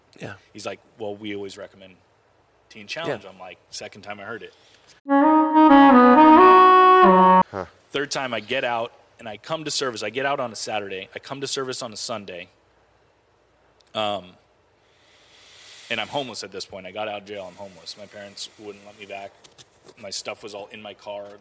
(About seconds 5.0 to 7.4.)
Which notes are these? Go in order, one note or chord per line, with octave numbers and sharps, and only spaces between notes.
C#4
D#4
D#4
C#4
B3
D#4
F#4
F#3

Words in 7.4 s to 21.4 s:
Third time I get out and I come to service. I get out on a Saturday. I come to service on a Sunday. Um, and I'm homeless at this point. I got out of jail. I'm homeless. My parents wouldn't let me back. My stuff was all in my car.